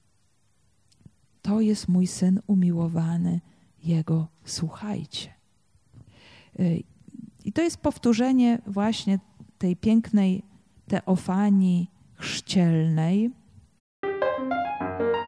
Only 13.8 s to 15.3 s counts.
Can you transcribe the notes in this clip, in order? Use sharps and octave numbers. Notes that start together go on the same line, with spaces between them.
G4
C5
C4
F5
G#5
F#2
A#3
A#5